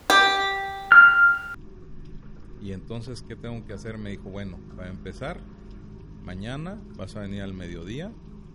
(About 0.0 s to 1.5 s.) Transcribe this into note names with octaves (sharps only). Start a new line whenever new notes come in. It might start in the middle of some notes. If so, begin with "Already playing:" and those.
G4
F6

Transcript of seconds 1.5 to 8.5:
y entonces, ¿qué tengo que hacer? Me dijo, bueno, para empezar, mañana vas a venir al mediodía